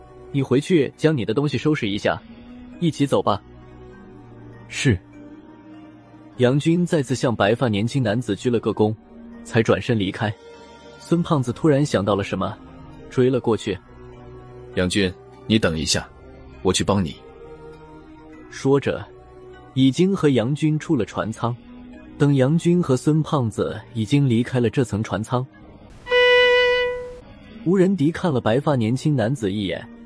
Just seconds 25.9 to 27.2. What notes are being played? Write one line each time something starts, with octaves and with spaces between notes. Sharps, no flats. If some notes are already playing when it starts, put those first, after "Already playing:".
B4